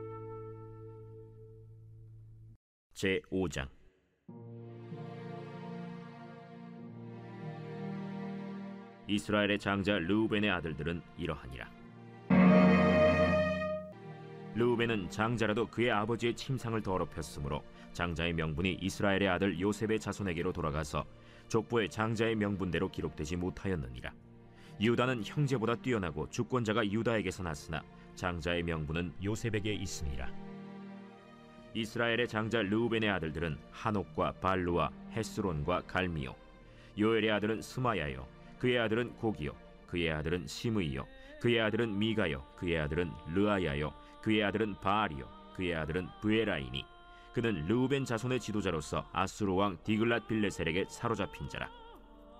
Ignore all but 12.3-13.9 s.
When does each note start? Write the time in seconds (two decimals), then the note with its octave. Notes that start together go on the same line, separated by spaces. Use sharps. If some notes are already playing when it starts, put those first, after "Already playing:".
Already playing: F2 D#3 F#3 A#3
12.46 D#5